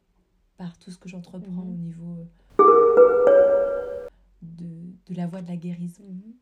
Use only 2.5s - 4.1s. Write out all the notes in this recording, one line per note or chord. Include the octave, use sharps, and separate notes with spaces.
G#4
A#4
B4
C#5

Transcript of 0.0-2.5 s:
par tout ce que j'entreprends Mhm. au niveau